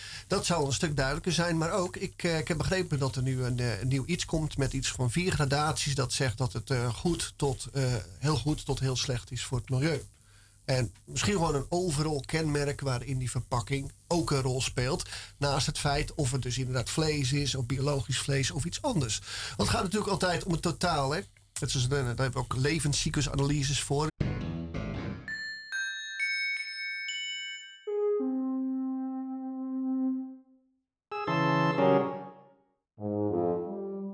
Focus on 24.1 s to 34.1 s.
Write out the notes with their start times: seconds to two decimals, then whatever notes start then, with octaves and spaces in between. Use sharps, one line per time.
24.20 G1 G2 B2 D3
24.41 E2
24.74 G#1 C3
24.94 C2 F#2 A#2
25.28 A6
25.72 G6
26.20 C#7
26.57 C#7
27.08 F#7
27.87 G#4
28.20 C4
31.12 G#4 E6
31.27 C#3 E3 A5 C6 E6
31.78 C#3 F#3 G3 C#4 G#4 A#4
32.99 G#2
33.30 F2
33.67 G3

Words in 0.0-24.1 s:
dat zou een stuk duidelijker zijn. Maar ook, ik, eh, ik heb begrepen dat er nu een, eh, een nieuw iets komt met iets van vier gradaties. Dat zegt dat het goed tot, heel goed tot heel slecht is voor het milieu. En misschien gewoon een overal kenmerk waarin die verpakking ook een rol speelt. Naast het feit of het dus inderdaad vlees is, of biologisch vlees of iets anders. Want het gaat natuurlijk altijd om het totaal. Hè? Het is, daar hebben we ook levenscyclusanalyses voor.